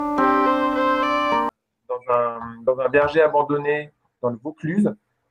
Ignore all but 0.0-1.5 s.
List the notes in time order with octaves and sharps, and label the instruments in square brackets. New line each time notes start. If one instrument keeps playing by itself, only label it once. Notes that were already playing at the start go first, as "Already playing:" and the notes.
Already playing: [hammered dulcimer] D4
[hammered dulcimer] C4 [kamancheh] G4
[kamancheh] C5
C5
D5
[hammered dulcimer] A#3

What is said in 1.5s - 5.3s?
dans, un, dans un verger abandonné dans le Vaucluse.